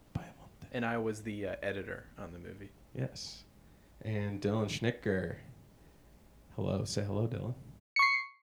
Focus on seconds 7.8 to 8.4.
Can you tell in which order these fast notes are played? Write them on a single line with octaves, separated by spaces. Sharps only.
C#7 C#6 C7